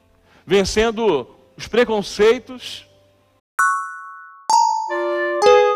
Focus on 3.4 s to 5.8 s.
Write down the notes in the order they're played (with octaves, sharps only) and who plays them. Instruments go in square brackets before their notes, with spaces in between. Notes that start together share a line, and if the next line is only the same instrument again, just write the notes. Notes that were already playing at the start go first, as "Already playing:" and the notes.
[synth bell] C#6 E6 F#6
A5 A#5
[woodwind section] F4 D5
[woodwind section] G#4 [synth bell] B4 G#5